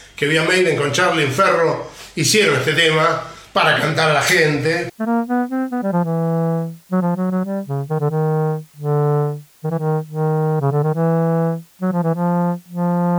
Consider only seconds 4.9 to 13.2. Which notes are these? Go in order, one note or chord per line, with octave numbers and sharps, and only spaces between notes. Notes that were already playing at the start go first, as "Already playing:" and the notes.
A3
A#3
B3
C4
B3
G3
F3
E3
F#3
F3
F#3
F#3
G3
C#3
D#3
D3
D#3
D3
D#3
E3
D#3
D#3
C#3
D3
D#3
E3
F#3
F3
E3
F3
F3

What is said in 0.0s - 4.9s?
que vi a Maiden con Charlie Ferro, hicieron este tema para cantar a la gente,